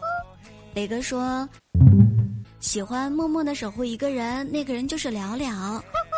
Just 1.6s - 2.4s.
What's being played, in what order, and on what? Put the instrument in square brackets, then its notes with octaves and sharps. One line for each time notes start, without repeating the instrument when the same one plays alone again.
[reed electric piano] F2
C3
G2
G3
A2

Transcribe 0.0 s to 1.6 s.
磊哥说。